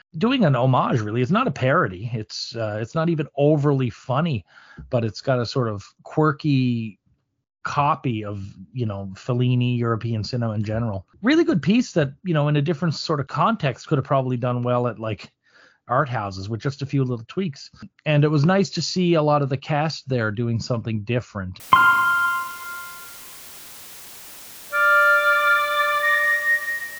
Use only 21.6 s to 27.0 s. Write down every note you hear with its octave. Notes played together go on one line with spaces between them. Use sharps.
C6 F6
D5 F6
A#6